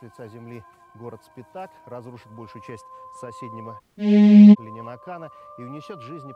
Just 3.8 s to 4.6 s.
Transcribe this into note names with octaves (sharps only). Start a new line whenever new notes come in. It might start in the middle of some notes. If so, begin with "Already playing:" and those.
G#3